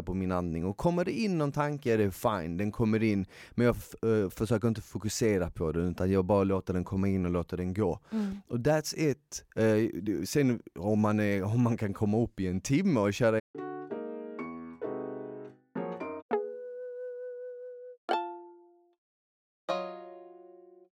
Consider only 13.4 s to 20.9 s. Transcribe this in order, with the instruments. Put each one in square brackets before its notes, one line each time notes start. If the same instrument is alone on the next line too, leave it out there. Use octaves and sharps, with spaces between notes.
[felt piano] D3 F#4
G#3 A#3 D#4
E2 C#6 C#7
C3 G#3 D#4 F#4 A4 B4
F3 F#3 A#3 G#4 C#5
F#2 D#4 A#4 C6 D7
[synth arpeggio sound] A#3 G#4 [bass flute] B4
[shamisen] F4 F#5 A5
[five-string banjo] F#3 F4 C#5 D#5